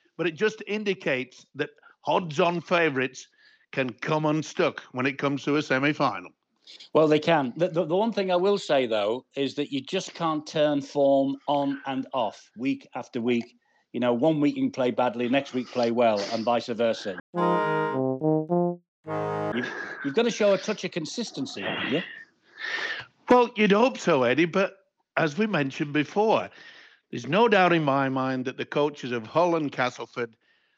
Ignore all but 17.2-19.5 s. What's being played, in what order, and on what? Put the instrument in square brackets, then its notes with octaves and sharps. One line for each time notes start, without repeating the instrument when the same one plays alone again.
[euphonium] F3 [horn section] G#3 D#4 A#4
[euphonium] D#3
C3
D#3
F3
[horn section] G#2 D#3 G#3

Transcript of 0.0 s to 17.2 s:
But it just indicates that odds-on favourites can come unstuck when it comes to a semi-final. Well, they can. The, the, the, one thing I will say, though, is that you just can't turn form on and off week after week. You know, one week you can play badly, next week play well, and vice versa.